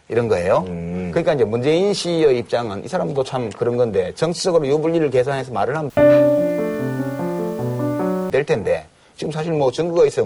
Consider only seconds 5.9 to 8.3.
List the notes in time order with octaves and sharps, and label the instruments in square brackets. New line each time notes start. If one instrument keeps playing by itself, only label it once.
[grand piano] C3 [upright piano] D4
[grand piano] C#4
F3
A3
C3
C#4
F3
A3
B2
D4
F#3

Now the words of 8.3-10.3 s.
될 텐데 지금 사실 뭐 증거가 있어요.